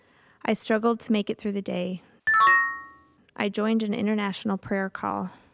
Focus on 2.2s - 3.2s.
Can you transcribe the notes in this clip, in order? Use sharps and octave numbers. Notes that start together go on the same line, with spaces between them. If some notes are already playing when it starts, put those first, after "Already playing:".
A6
E6
C#6
A#6